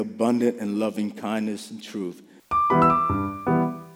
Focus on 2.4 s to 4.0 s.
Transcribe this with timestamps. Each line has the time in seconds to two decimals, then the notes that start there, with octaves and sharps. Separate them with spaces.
2.51 D6
2.70 E3 G3 B3 B5
2.82 E6
2.90 D6
3.09 G2
3.47 E3 G3 B3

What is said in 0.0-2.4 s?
abundant in loving kindness and truth.